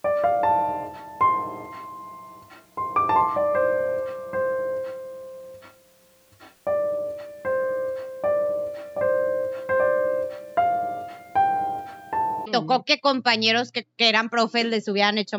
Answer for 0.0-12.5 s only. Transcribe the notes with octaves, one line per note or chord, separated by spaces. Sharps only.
D5
F5
A5
C6
C6
D6
A5
C6
D5
C5
C5
D5
C5
D5
D5
C5
C5
D5
F5
G5
A5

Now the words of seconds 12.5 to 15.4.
tocó que compañeros que, que eran profes les hubieran hecho